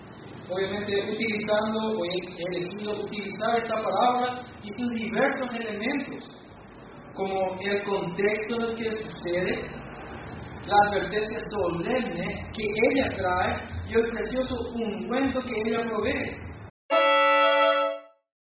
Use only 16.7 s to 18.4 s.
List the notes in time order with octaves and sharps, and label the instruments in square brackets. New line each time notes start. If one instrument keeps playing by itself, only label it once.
[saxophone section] D4 C#5 E5